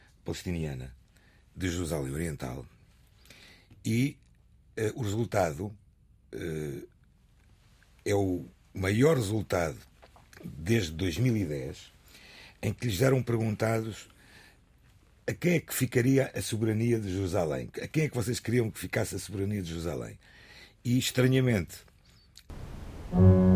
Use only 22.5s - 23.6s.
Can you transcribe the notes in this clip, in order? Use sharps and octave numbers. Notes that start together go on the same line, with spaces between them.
F#2